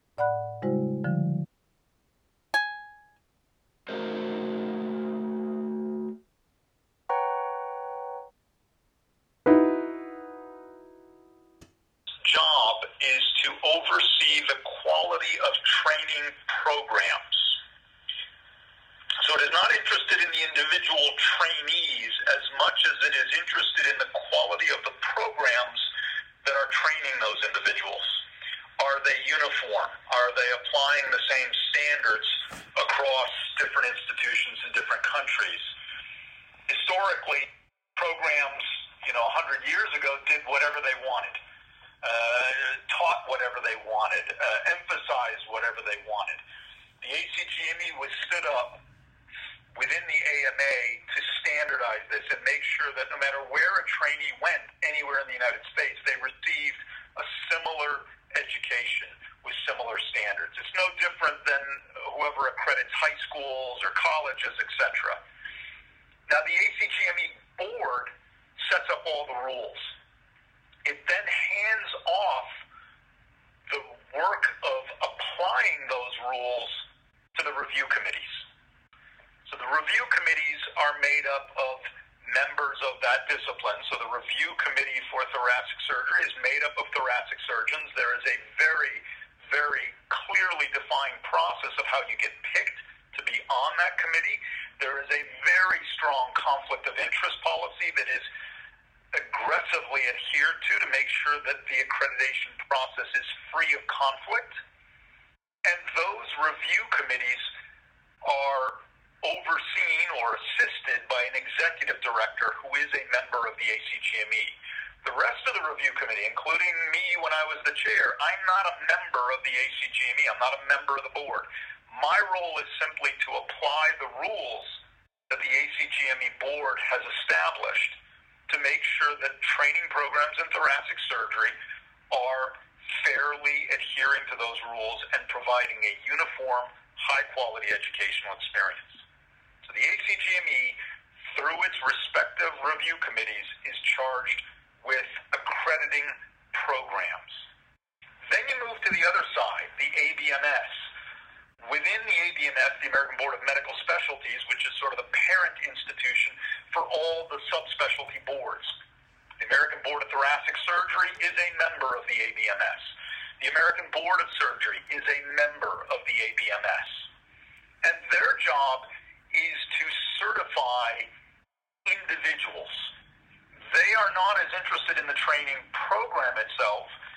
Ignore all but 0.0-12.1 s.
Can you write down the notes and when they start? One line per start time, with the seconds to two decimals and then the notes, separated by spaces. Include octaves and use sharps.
0.18 A2 D5 F#5 B5 F#6
0.62 C#3 G3 G#3 E4 F#4 C5
1.04 D3 F3 G3
2.54 G#5
3.89 A3 F#4 A#4 C5
7.09 B4 C#5 F#5 G5 A#5 C#6
9.46 D#4 E4 F#4 B4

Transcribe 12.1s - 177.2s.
job is to oversee the quality of training programs. So it is not interested in the individual trainees as much as it is interested in the quality of the programs that are training those individuals. Are they uniform? Are they applying the same standards across different institutions in different countries? Historically, programs, you know, 100 years ago did whatever they wanted, uh, taught whatever they wanted, uh, emphasized whatever they wanted. The ACGME was stood up within the AMA to standardize this and make sure that no matter where a trainee went anywhere in the United States, they received a similar education with similar standards. It's no different than whoever accredits high schools or colleges, etc. Now, the ACGME board sets up all the rules. It then hands off the work of applying those rules to the review committees. So the review committees are made up of members of that discipline. So the review committee for thoracic surgery is made up of thoracic surgeons. There is a very, very clearly defined process of how you get picked to be on that committee. There is a very strong conflict of interest policy that is aggressively adhered to to make sure that the accreditation process is free of conflict. And those review committees are overseen or assisted by an executive director who is a member of the ACGME. The rest of the review committee, including me when I was the chair, I'm not a member of the ACGME. I'm not a member of the board. My role is simply to apply the rules that the ACGME board has established to make sure that training programs in thoracic surgery are fairly adhering to those rules and providing a uniform, high quality educational experience. The ACGME, through its respective review committees, is charged with accrediting programs. Then you move to the other side, the ABMS. Within the ABMS, the American Board of Medical Specialties, which is sort of the parent institution for all the subspecialty boards. The American Board of Thoracic Surgery is a member of the ABMS. The American Board of Surgery is a member of the ABMS. And their job is to certify individuals. They are not as interested in the training program itself.